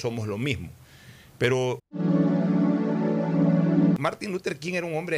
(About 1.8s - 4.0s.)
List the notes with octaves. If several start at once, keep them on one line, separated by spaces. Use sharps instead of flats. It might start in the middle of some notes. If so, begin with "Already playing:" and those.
E3 F#3 A3 C#4 D4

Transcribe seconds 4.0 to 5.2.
Martin Luther King era un hombre